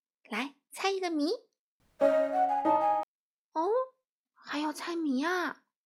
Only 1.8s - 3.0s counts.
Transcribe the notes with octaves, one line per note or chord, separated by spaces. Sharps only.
C#4 D#5
F#5
G#5
D#4 A5
G#5